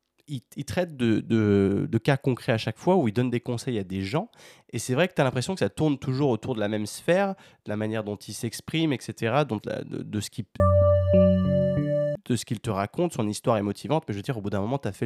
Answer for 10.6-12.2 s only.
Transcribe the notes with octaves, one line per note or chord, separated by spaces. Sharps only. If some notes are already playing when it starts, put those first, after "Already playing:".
Already playing: F#2 D5
F#2
F#3
C#3
D3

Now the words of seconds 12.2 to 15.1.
qu'il te raconte. Son histoire est motivante, mais je veux dire, au bout d'un moment, tu as fait